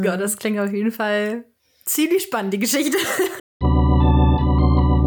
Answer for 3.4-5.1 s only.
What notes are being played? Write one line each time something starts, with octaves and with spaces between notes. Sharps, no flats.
D2 C3 F#3 B3 D4 B5
A5
D2 C3 F#3 B3 D4 B5
C6
B5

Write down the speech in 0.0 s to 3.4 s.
Ja, das klingt auf jeden Fall ziemlich spannend, die Geschichte.